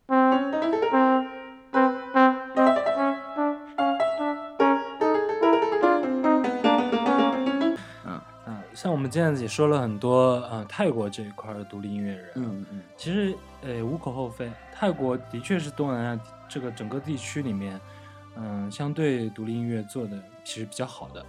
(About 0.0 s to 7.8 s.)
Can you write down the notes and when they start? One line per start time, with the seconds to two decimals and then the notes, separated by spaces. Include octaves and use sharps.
0.11 C4
0.32 C#4
0.52 D#4
0.62 E4
0.73 A4
0.82 A#4
0.93 C4
1.74 C4 B4
2.15 C4
2.56 C4 D#5
2.66 E5
2.76 D5
2.86 E5
2.97 C#4
3.37 D4
3.78 C#4 F5
4.00 E5
4.19 D4
4.60 C#4 A#4
5.01 D#4 A4
5.14 G#4
5.29 A4
5.42 E4 A#4
5.53 A#4
5.62 A4
5.72 G#4
5.82 D4 F4
6.03 C4
6.24 C4 D#4
6.44 B3
6.64 A#3 D4
6.78 B3
6.92 A#3
7.05 B3 C#4
7.18 A#3
7.32 C4
7.46 C#4
7.61 E4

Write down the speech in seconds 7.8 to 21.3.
嗯。嗯，像我们这样子也说了很多，呃，泰国这一块的独立音乐人，嗯嗯。其实呃无可厚非，泰国的确是东南亚这个整个地区里面，嗯、相对独立音乐做的其实比较好的。